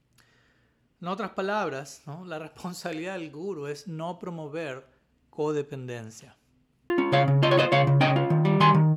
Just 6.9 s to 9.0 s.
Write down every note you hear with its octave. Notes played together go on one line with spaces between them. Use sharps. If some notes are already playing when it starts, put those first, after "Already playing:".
Already playing: F4
C#4
C#3 C#5 F5
C#3
F4 D#5
C#5
F4 C5 D#5
C#3 C#5 F5
C#3
C#4 D#5 G5
F4
D#3
G3
D#3 G#5 C6
D#3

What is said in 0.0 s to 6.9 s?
En otras palabras, la responsabilidad del guru es no promover codependencia